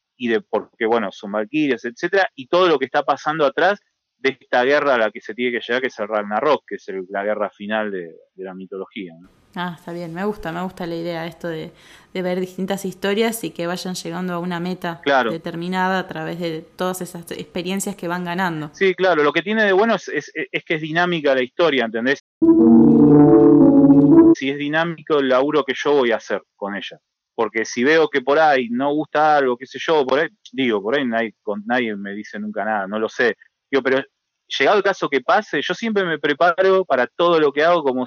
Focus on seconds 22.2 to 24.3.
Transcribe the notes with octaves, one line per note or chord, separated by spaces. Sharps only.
E4
A#3
D3
D3
D3
E4
D3
C#4
D3
D3
E4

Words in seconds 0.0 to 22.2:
y de por qué, bueno, son valquirias, etcétera, y todo lo que está pasando atrás de esta guerra a la que se tiene que llegar, que es el Ragnarok, que es la guerra final de, la mitología. Ah, está bien, me gusta, me gusta la idea esto de, ver distintas historias y que vayan llegando a una meta determinada a través de todas esas experiencias que van ganando. Sí, claro, lo que tiene de bueno es, es, que es dinámica la historia, ¿entendés?